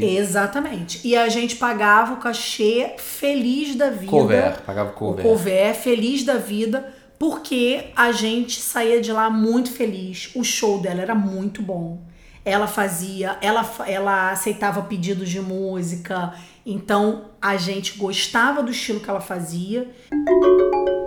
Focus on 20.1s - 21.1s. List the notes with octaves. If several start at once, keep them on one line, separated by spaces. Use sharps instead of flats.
D4
F4 F#4 E5
F#4 A4 C#5 C#6 D6
G#4 C#5
G#5
C#5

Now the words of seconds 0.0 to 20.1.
Exatamente. E a gente pagava o cachê feliz da vida. Cover, pagava cover. O cover feliz da vida, porque a gente saía de lá muito feliz. O show dela era muito bom. Ela fazia, ela ela aceitava pedidos de música, então a gente gostava do estilo que ela fazia